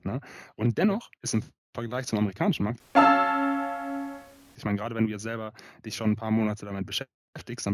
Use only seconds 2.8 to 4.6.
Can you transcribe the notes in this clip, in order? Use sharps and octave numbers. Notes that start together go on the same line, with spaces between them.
C#4 F5 A5 E6